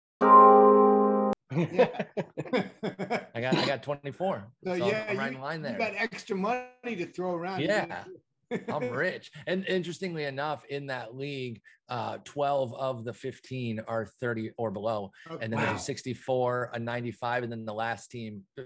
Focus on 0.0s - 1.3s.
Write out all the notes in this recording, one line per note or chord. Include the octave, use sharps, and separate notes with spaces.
G#3 C4 G4 A#4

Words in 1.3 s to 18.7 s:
Yeah. I got I got 24. So, So, yeah, I'm right you, in line you got extra money to throw around. Yeah. I'm rich. And interestingly enough, in that league, uh, 12 of the 15 are 30 or below. Okay. And then Wow. there's a 64, a 95, and then the last team,